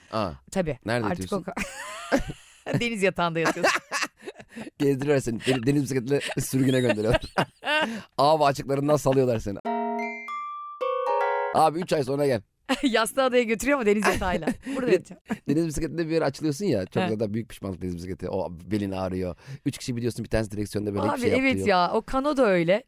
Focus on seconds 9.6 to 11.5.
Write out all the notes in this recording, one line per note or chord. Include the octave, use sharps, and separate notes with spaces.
A#3 G#4 E5 F5 A#5
C7 D7
D6
B4 C5 C#6 D6
G#4 B4 C#5 G#5 A#5
F#5 G5 C6 F6 G#6 B6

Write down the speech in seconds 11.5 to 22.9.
Abi 3 ay sonra gel. Yastığı adaya götürüyor mu deniz yatağıyla? Burada yatacağım. Deniz bisikletinde bir yere açılıyorsun ya. Çok da büyük pişmanlık deniz bisikleti. O belin ağrıyor. Üç kişi biliyorsun bir tanesi direksiyonda böyle Abi bir şey evet yapıyor. ya o kano da öyle.